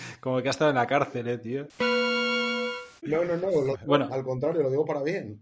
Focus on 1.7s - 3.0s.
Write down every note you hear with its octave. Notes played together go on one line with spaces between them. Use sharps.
A#3 B4 C#6 F6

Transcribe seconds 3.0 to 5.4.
No, no, no, lo- Bueno. al contrario, lo digo para bien.